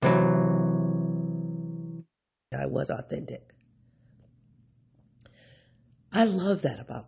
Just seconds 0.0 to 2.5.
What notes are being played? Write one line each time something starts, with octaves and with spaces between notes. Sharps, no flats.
C3 E3 F#3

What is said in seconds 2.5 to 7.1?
I was authentic. I love that about